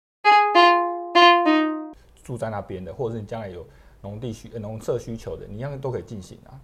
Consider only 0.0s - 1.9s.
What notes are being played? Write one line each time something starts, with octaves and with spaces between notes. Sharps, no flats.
G#4
F4
F4
D#4